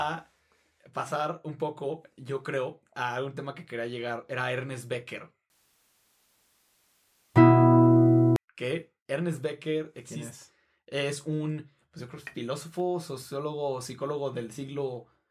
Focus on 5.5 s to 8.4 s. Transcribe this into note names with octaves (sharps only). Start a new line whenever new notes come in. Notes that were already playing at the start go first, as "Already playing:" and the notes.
B2 B3 E4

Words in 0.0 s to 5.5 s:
a pasar un poco, yo creo, a un tema que quería llegar. Era Ernest Becker.